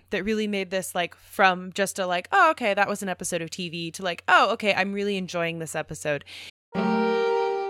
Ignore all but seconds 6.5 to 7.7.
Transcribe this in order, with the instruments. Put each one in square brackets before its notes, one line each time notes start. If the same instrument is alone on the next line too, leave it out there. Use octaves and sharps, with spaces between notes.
[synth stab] F#3 G#3 A3 [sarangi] G4 [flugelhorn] A#4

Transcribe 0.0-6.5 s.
That really made this like from just a like, oh, okay, that was an episode of TV to like, oh, okay, I'm really enjoying this episode.